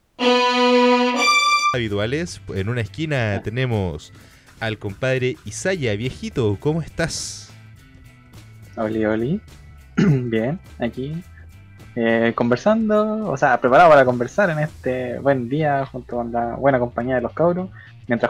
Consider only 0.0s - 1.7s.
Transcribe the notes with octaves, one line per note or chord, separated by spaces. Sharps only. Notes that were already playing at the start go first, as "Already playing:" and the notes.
B3
D6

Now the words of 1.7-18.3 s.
habituales, en una esquina tenemos al compadre Isaya, viejito, ¿cómo estás? Oli, oli. Bien, aquí. eh, conversando, o sea, preparado para conversar en este buen día junto con la buena compañía de los cabros mientras